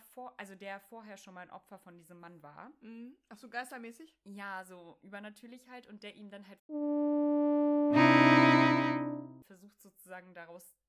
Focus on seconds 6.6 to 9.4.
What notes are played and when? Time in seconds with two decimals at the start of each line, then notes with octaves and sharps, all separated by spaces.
6.71 D4
7.93 C3 D#4 E4